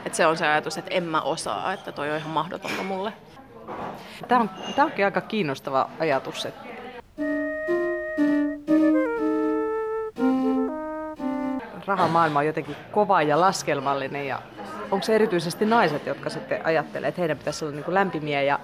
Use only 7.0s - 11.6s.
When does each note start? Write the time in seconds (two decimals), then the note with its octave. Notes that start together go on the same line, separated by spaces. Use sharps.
7.18 D4 D#5
7.68 F4
8.18 D4
8.68 D#4 D5
8.80 D5
8.93 C5
9.06 A#4
9.18 D#4 A4
10.18 C4 A#4
10.43 A4
10.55 A4
10.68 D#4
11.18 C4 D4